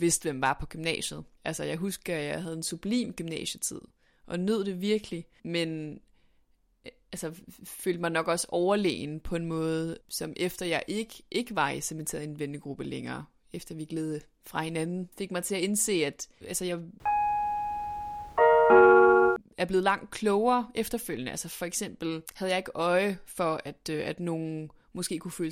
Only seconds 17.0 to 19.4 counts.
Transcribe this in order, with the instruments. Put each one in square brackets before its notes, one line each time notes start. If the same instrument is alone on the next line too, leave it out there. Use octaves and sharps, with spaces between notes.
[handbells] G#5
A#4 D#5 F5 A#5 C#6
A#3 F#4 A#4 G#5 F6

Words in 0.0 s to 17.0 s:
vidste, hvem var på gymnasiet. Altså jeg husker, at jeg havde en sublim gymnasietid, og nød det virkelig. Men altså, følte mig nok også overlegen på en måde, som efter jeg ikke, ikke var i cementeret i en vennegruppe længere, efter vi gled fra hinanden, fik mig til at indse, at altså, jeg